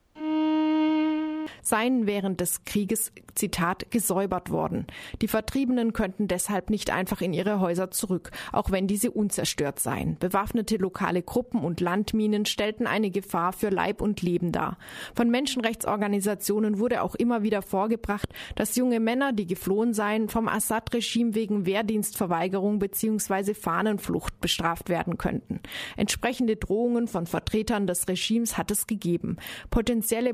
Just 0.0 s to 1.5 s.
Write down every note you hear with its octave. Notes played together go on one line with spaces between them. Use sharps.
D#4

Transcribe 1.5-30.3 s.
seien während des Krieges, Zitat, gesäubert worden. Die Vertriebenen könnten deshalb deshalb nicht einfach in ihre Häuser zurück, auch wenn diese unzerstört seien. Bewaffnete lokale Gruppen und Landminen stellten eine Gefahr für Leib und Leben dar. Von Menschenrechtsorganisationen wurde auch immer wieder vorgebracht, dass junge Männer, die geflohen seien, vom Assad-Regime wegen Wehrdienstverweigerung bzw. Fahnenflucht bestraft werden könnten. Entsprechende Drohungen von Vertretern des Regimes hat es gegeben. Potenzielle